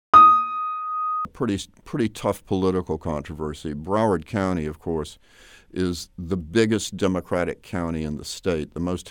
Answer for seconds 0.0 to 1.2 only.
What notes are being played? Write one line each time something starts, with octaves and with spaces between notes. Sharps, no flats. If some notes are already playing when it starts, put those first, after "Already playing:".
D#6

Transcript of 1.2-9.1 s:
pretty, pretty tough political controversy. Broward County, of course, is the biggest Democratic county in the state, the most